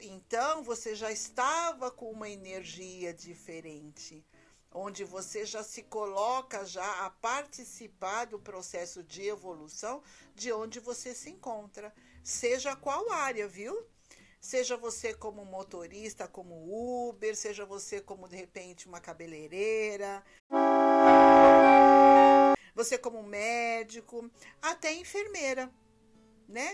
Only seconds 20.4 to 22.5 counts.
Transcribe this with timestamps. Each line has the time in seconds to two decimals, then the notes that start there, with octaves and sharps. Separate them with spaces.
20.52 C#4 E4 G4
21.06 F#5
21.43 C#5
21.61 C#4 G4 G5
22.15 A#5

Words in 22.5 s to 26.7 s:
você como médico, até enfermeira, né?